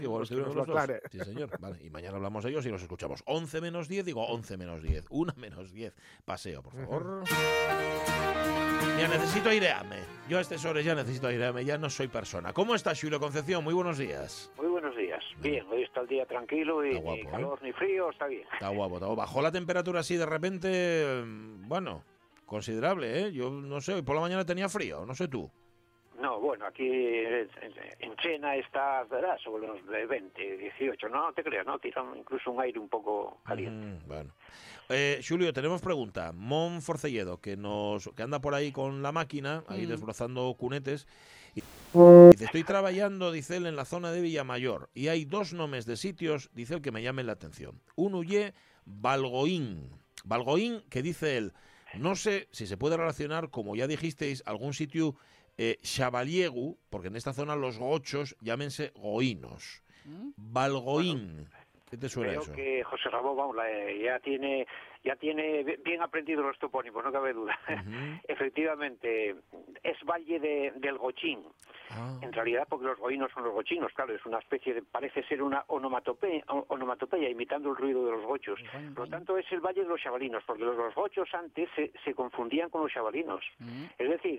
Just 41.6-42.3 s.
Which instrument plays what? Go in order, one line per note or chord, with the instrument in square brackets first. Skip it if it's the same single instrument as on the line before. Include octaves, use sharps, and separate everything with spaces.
[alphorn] F3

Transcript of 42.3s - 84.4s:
dice, estoy trabajando, dice él, en la zona de Villamayor, y hay dos nombres de sitios, dice él, que me llamen la atención. Uno y Valgoín. Valgoín, que dice él, no sé si se puede relacionar, como ya dijisteis, algún sitio eh, Xabaliegu, porque en esta zona los gochos llámense goínos. Valgoín. ¿Qué te suena eso? que José Ramón, vamos, la- ya tiene ya tiene bien aprendido los topónimos, no cabe duda. Efectivamente, es Valle de- del Gochín. Ah. En realidad, porque los goinos son los gochinos, claro, es una especie de, parece ser una onomatopeya, onomatopeya imitando el ruido de los gochos. Por lo tanto, es el Valle de los Chavalinos, porque los, los gochos antes se, se confundían con los chavalinos. Es decir,